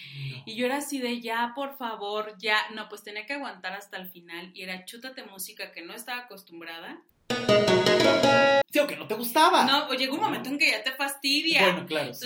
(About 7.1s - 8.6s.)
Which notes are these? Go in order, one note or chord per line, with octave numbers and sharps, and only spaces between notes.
B3
G#3
F#3
G#3
E4
C#4
C#4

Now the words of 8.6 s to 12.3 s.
Sí, o que no te gustaba. No, o llegó un momento en que ya te fastidia. Bueno, claro, sí.